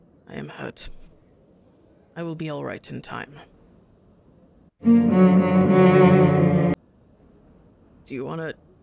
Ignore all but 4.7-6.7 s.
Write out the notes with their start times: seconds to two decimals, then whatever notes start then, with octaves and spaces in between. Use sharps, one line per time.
4.83 F#2 D3 F3 A#3
5.12 F#3
5.41 F#3
5.69 F#3